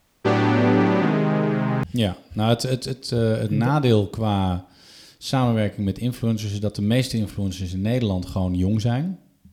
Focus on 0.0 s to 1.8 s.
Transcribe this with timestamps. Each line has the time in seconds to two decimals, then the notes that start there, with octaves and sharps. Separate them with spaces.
0.24 A2 F#3 B3 D4 G4
1.00 C3 D#3 G#3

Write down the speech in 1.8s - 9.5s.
Ja, nou het, het, het, uh, het nadeel qua samenwerking met influencers is dat de meeste influencers in Nederland gewoon jong zijn.